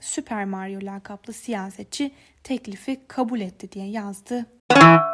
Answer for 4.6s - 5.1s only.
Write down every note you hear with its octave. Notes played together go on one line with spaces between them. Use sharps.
B3
C#4
E3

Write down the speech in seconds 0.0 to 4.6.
Süper Mario lakaplı siyasetçi teklifi kabul etti diye yazdı